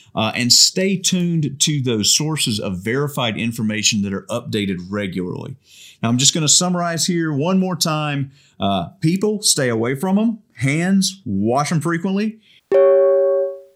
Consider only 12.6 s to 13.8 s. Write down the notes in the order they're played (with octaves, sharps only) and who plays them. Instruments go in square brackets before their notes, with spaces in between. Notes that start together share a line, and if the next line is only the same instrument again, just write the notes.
[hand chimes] G4 C#5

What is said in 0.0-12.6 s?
uh, and stay tuned to those sources of verified information that are updated regularly. Now, I'm just going to summarize here one more time. Uh, people, stay away from them. Hands, wash them frequently.